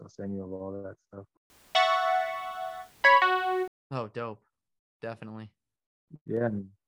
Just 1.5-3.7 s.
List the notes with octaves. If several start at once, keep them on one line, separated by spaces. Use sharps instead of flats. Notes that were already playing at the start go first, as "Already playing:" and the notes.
E5 F#5 C#6 A6
C#5 B5
F#4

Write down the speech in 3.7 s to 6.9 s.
oh dope definitely Yeah, and